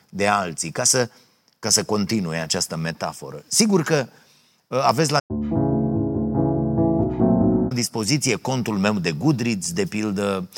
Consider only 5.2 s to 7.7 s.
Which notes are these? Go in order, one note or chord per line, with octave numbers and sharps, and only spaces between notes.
D2
C#3 E3
D2
C#3 E3
D2
C#3 E3
D2
C#3 E3
B1
A#2 F#3 A3 C4
B1